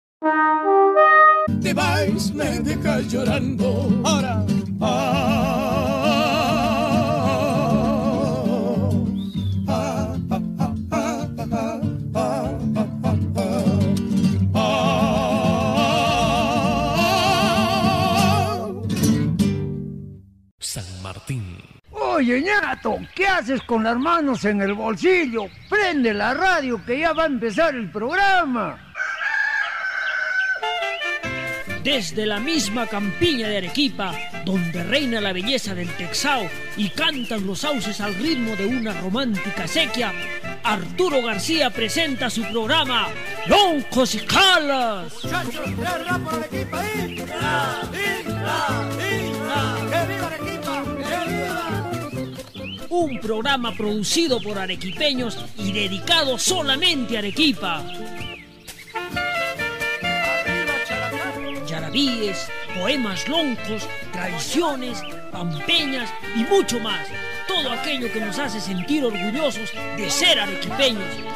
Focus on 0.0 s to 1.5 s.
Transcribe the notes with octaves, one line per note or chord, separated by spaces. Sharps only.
D#4
G4
D#5